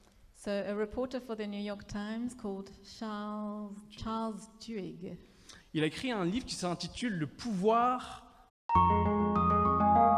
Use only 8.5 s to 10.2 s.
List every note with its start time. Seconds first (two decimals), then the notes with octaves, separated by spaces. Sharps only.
8.69 A#5
8.75 F2 C#6
8.90 G#3
9.05 G#3
9.20 F2
9.36 F2 D#6
9.50 G#3 D#6
9.65 F2 C#6
9.80 G#3 G#5
9.95 A#3 F5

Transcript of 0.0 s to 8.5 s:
So a reporter for the New York Times called Charles Charles Duhigg, il a écrit un livre qui s'intitule Le pouvoir